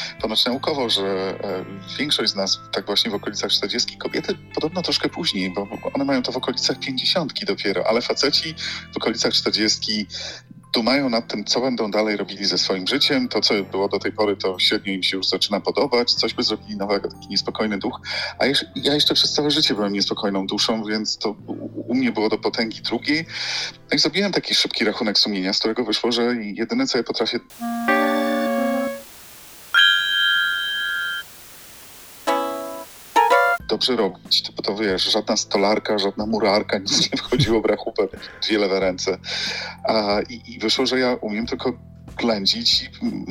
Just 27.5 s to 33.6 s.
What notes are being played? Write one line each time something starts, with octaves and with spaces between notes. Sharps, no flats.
A#3
D4 G4 C#5 A6
C4
F6 G6 G#6 G7
B3 C#4 E4
A4 A#4 G#5
B4 C#5 D5 F5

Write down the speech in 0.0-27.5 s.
ponoć naukowo, że e, większość z nas, tak właśnie w okolicach 40, kobiety podobno troszkę później, bo one mają to w okolicach 50 dopiero, ale faceci w okolicach 40 dumają nad tym, co będą dalej robili ze swoim życiem. To, co było do tej pory, to średnio im się już zaczyna podobać. Coś by zrobili nowego, taki niespokojny duch. A ja jeszcze przez całe życie byłem niespokojną duszą, więc to u mnie było do potęgi drugiej. No i zrobiłem taki szybki rachunek sumienia, z którego wyszło, że jedyne, co ja potrafię